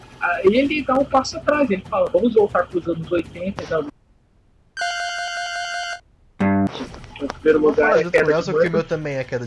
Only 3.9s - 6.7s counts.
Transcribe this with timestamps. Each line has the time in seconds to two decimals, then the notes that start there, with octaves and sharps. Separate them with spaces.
4.77 F5 F#6 G6
6.40 G2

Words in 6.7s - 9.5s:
tipo, no primeiro lugar é o queda de Nelson que o meu também é queda